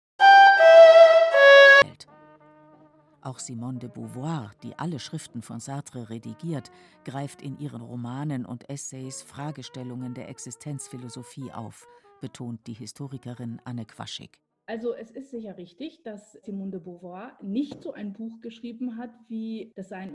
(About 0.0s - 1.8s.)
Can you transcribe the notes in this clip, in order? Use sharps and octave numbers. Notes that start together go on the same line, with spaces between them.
G5
E5
C#5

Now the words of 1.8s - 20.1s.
hält. Auch Simone de Beauvoir, die alle Schriften von Sartre redigiert, greift in ihren Romanen und Essays Fragestellungen der Existenzphilosophie auf, betont die Historikerin Anne Quaschig. Also es ist sicher richtig, dass Simone de Beauvoir nicht so ein Buch geschrieben hat wie Das Sein